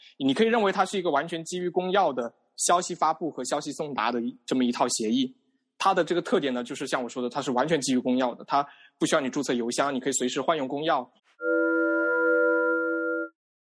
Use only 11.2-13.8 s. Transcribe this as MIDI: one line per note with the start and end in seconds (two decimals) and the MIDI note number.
11.41 13.22 64
11.41 13.22 71
11.41 13.22 74
11.41 13.22 89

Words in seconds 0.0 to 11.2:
你可以认为它是一个完全基于公钥的消息发布和消息送达的这么一套协议。它的这个特点呢，就是像我说的，它是完全基于公钥的，它不需要你注册邮箱，你可以随时换用公钥。